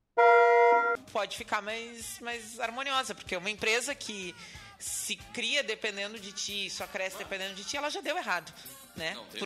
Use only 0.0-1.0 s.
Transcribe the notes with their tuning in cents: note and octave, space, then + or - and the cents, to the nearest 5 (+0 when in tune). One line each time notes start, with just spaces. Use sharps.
A#4 +35 F5 -15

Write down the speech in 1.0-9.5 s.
pode ficar mais, mais harmoniosa, porque uma empresa que se cria dependendo de ti, só cresce dependendo de ti, ela já deu errado, né? Não Porque